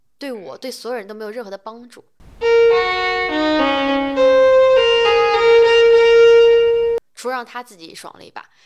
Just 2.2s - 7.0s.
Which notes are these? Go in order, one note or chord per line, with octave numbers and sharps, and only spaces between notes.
A#4
F#4
D#4
C#4
C5
A#4
G#4
A#4
A#4
A#4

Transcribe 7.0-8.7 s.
除了让他自己爽了一把，